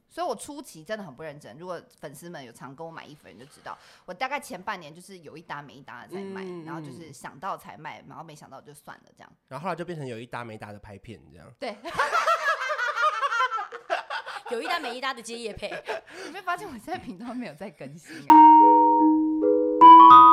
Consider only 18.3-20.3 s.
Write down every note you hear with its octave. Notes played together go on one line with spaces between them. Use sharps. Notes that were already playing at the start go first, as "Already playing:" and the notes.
Already playing: D#4 A#5
G#4 B4
D#4
G#4 B4
E4 B5
C#6
D#6